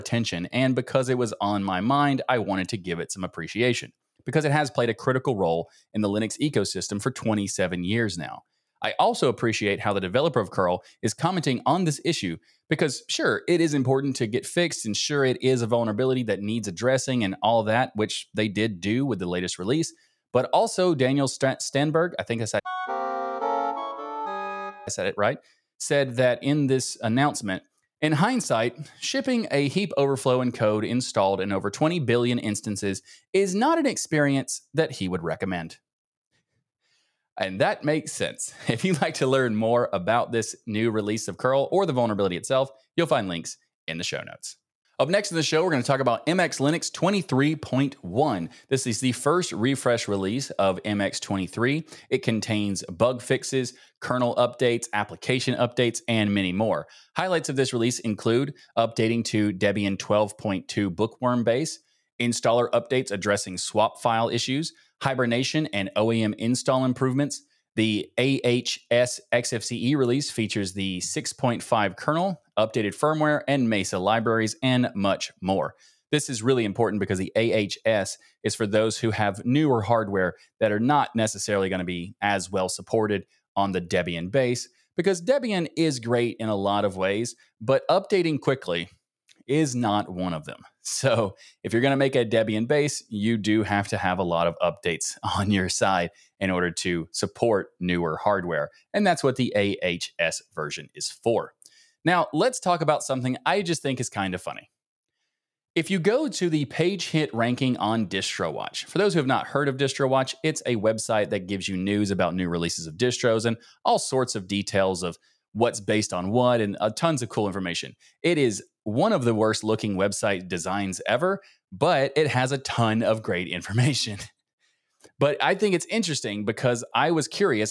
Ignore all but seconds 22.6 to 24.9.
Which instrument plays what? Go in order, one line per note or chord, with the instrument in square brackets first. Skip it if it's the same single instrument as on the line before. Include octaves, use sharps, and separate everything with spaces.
[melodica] F#5 C#6
A#3 C4 G4 A#4
A#3 C#4 A4 A#4
E4 C#6
D4 A4
G3 G#5 D#6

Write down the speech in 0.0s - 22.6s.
attention. And because it was on my mind, I wanted to give it some appreciation because it has played a critical role in the Linux ecosystem for 27 years now. I also appreciate how the developer of curl is commenting on this issue because, sure, it is important to get fixed, and sure, it is a vulnerability that needs addressing and all that, which they did do with the latest release. But also, Daniel Stenberg, I think as I